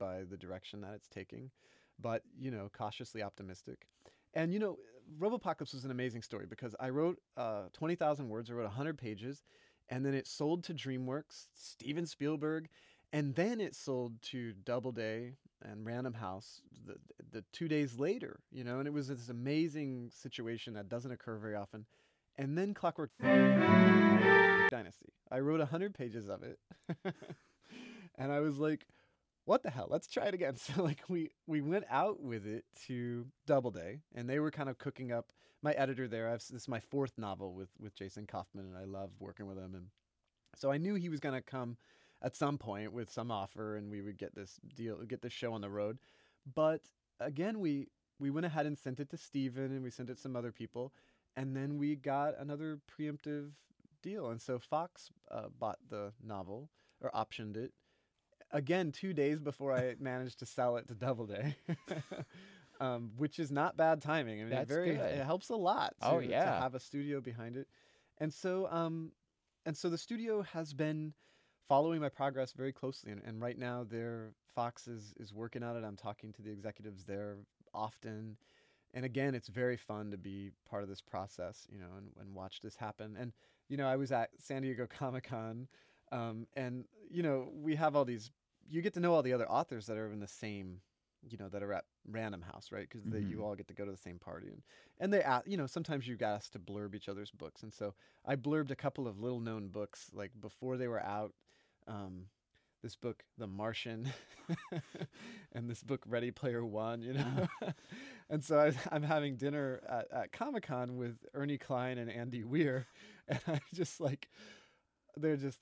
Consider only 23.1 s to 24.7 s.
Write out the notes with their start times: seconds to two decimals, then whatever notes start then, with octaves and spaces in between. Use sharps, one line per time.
23.22 C3 G3 C4
23.59 A2 F#3 G#3 E4 F#4
24.19 G4 A4 A#4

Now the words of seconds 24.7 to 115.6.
Dynasty. I wrote hundred pages of it, and I was like, what the hell? Let's try it again. So like we we went out with it to Doubleday, and they were kind of cooking up. My editor there, I've, this is my fourth novel with with Jason Kaufman, and I love working with him. And so I knew he was going to come at some point with some offer, and we would get this deal, get this show on the road. But again, we we went ahead and sent it to Steven, and we sent it to some other people, and then we got another preemptive deal. And so Fox uh, bought the novel or optioned it again two days before I managed to sell it to Doubleday. um, which is not bad timing. I mean, That's it very good. it helps a lot. To, Oh, to have a studio behind it, and so um, and so the studio has been following my progress very closely, and, and right now, their Fox is is working on it. I'm talking to the executives there often, and again, it's very fun to be part of this process, you know, and, and watch this happen. And you know, I was at San Diego Comic Con, um, and you know, we have all these. You get to know all the other authors that are in the same, you know, that are at Random House, right? Because Mhm. you all get to go to the same party, and and they, a- you know, sometimes you got us to blurb each other's books, and so I blurbed a couple of little known books like before they were out. Um, this book, The Martian, and this book, Ready Player One, you know. and so I, I'm having dinner at, at Comic Con with Ernie Cline and Andy Weir, and I just like, they're just